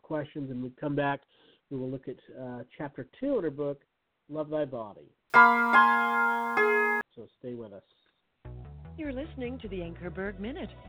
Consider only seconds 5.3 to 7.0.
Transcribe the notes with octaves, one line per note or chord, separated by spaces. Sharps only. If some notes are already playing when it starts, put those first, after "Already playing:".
A#3 F5 B5
F5 G#5 C6
G#4